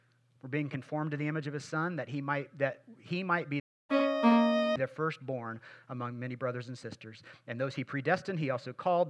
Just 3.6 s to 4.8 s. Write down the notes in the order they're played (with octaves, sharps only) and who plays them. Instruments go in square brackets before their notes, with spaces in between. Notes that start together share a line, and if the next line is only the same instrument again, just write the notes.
[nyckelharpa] C#4 [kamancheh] D#5
[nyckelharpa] A#3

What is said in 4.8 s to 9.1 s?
the firstborn among many brothers and sisters. And those he predestined, he also called.